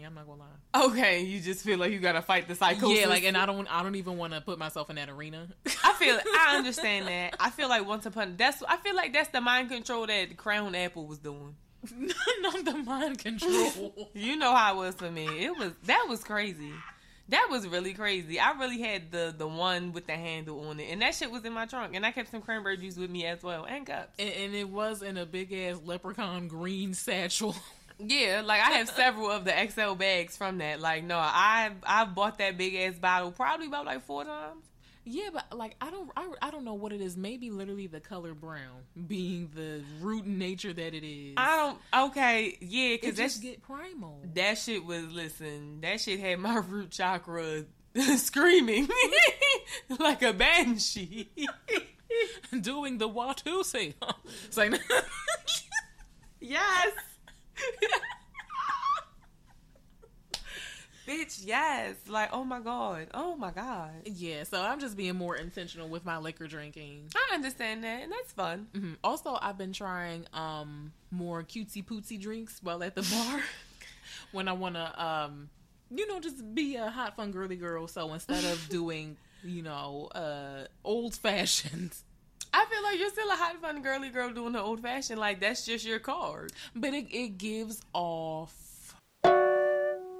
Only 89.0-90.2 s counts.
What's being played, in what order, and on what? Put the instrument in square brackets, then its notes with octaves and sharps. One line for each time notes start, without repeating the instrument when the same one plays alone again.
[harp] F#4 [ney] D5 [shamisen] E5 F5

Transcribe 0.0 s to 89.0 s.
I'm not gonna lie. Okay, you just feel like you gotta fight the psychosis. Yeah, like, and I don't I don't even want to put myself in that arena. I feel I understand that. I feel like once upon that's I feel like that's the mind control that Crown Apple was doing. Not the mind control. You know how it was for me. It was that was crazy. That was really crazy. I really had the the one with the handle on it, and that shit was in my trunk. And I kept some cranberry juice with me as well, and cups. and, and it was in a big ass leprechaun green satchel. Yeah, like I have several of the XL bags from that. Like, no, I I've bought that big ass bottle probably about like four times. Yeah, but like I don't I, I don't know what it is. Maybe literally the color brown being the root nature that it is. I don't. Okay, yeah, because that's get primal. that shit was listen. That shit had my root chakra screaming like a banshee. Doing the Watusi. It's like yes. Bitch, yes. Like, oh my god. Oh my god. Yeah, so I'm just being more intentional with my liquor drinking. I understand that, and that's fun. Mhm. Also, I've been trying um more cutesy pootsy drinks while at the bar when I want to um you know just be a hot fun girly girl. So instead of doing you know uh old fashioned, I feel like you're still a hot fun girly girl doing the old fashioned. Like that's just your card. but it it gives off